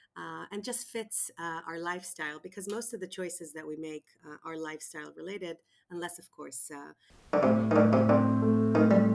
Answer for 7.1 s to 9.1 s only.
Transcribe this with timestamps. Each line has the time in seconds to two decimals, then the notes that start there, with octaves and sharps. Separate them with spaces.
7.33 D3
7.43 A2 C3
7.71 D#3
7.76 A2 D3
7.93 C3
8.09 D3 C4
8.42 A3
8.74 A2 D#3
8.91 G3